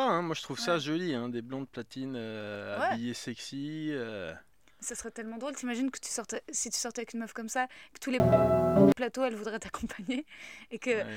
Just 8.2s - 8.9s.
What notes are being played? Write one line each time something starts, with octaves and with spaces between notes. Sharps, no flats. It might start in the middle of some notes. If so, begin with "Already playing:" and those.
Already playing: E2 B2 F#3 E5
E5
C#3 G3 D5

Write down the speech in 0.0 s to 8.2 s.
hein. Moi, je trouve ça joli, hein, des blondes platines euh, Ouais. habillées sexy. euh. Ça serait tellement drôle. T'imagines que tu sortais, si tu sortais avec une meuf comme ça, que tous les